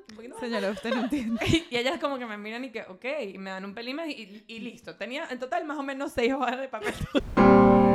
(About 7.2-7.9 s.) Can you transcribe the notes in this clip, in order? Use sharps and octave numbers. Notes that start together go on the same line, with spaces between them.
A#2 G3 C4 C6